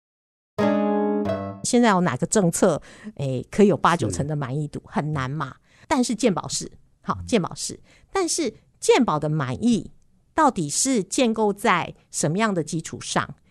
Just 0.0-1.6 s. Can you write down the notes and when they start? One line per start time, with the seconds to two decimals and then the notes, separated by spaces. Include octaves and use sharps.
0.59 G#3 C#4 D4
1.25 G2 E5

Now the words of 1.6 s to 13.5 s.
现在有哪个政策，诶，可以有八九成的满意度？很难嘛。但是健保是好，健保是，但是健保的满意到底是建构在什么样的基础上？